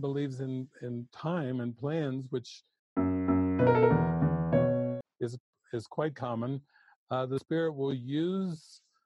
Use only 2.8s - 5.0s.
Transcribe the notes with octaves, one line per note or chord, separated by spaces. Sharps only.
F#2
F#2
B2 B4
A#4
A4
A#4
E2
E2
B2 C#5